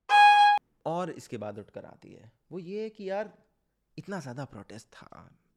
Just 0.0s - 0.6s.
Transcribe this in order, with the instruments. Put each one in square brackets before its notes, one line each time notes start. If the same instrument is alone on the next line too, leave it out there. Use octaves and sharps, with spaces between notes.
[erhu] G#5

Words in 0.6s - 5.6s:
और इसके बाद उठ कर आती है। वो ये है कि यार, इतना ज़्यादा प्रोटेस्ट था।